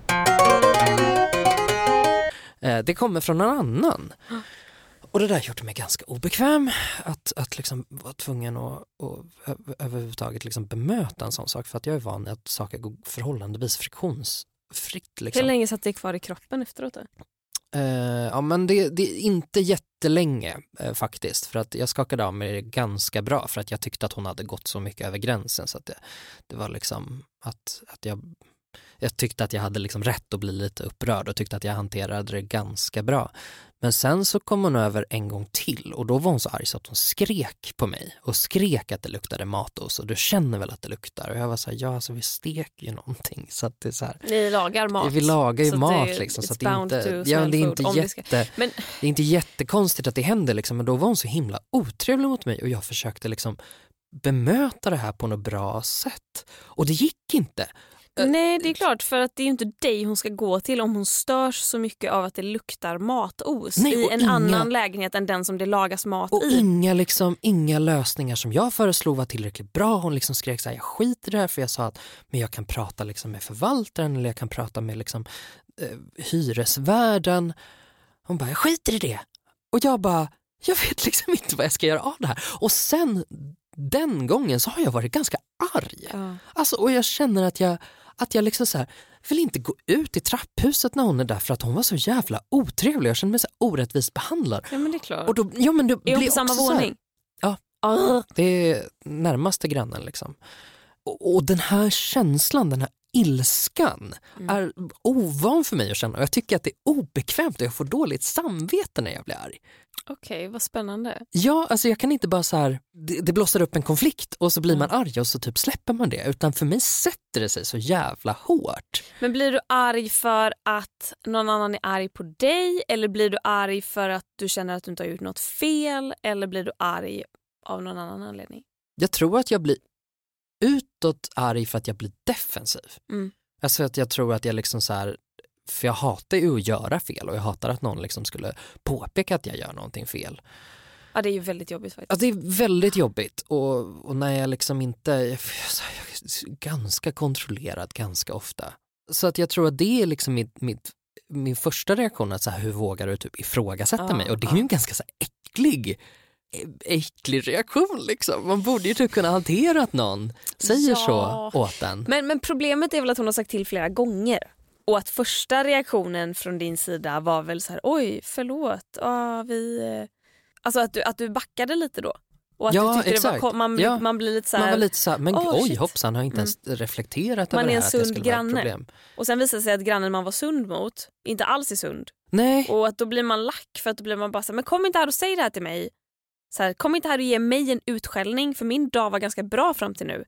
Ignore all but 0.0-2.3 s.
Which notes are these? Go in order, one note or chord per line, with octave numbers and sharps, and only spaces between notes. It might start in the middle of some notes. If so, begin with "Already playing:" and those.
F3
F#3 F5
C#5
A#3 C5
D#4 C5
G#4
A#2
G#4
C4 F#4
D#4
F3 F4
F#4
F3
G#4
G#3 G#4
C4
D#4